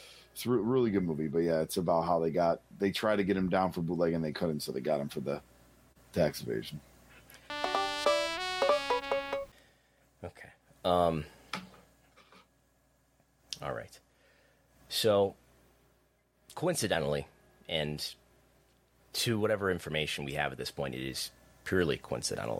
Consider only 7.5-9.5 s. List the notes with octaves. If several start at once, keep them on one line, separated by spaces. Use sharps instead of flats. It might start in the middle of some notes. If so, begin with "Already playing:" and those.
Already playing: D4
F#4
G4
E4 D5
F#4
C#5
C#4 D5
B4
C#4
C#5
C#5